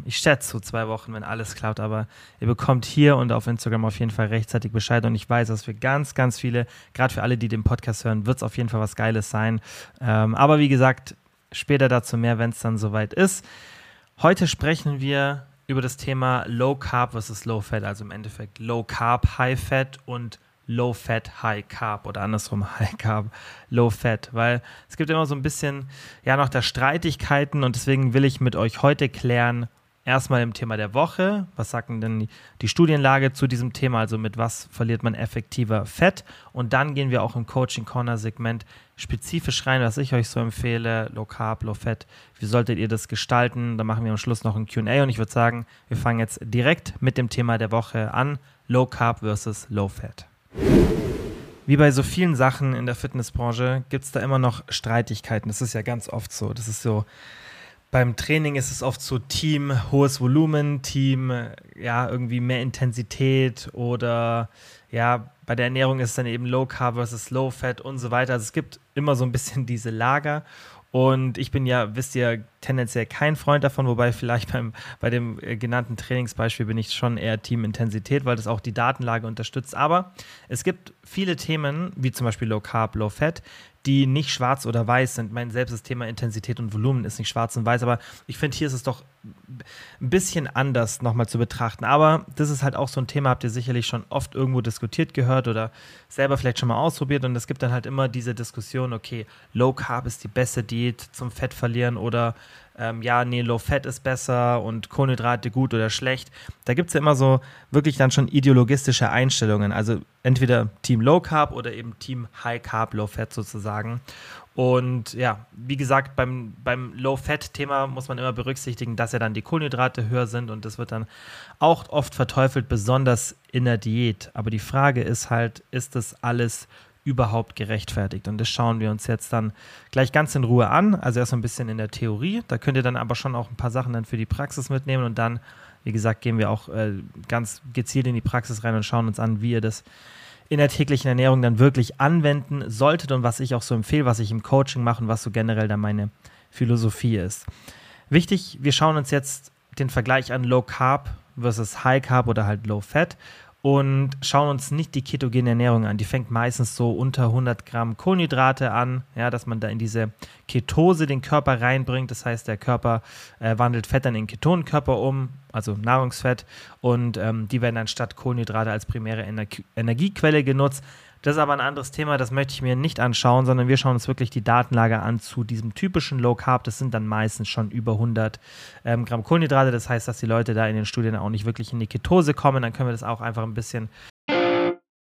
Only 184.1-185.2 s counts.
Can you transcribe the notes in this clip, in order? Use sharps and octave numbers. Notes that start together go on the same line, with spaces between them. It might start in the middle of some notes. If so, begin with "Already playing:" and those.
D4 F4 C5